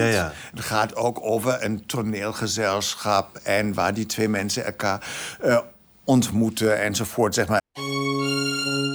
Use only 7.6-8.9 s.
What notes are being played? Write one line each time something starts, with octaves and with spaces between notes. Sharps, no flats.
C#3 C#6
F6
C#3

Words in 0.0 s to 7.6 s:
Ja, ja. Het gaat ook over een toneelgezelschap... en waar die twee mensen elkaar eh, ontmoeten enzovoort. Zeg maar.